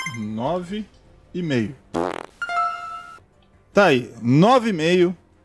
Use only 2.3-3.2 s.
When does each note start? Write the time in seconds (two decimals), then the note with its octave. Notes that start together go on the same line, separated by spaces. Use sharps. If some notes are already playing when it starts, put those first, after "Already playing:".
2.42 F6
2.49 F5
2.56 E6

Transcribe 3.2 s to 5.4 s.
Tá aí, 9,5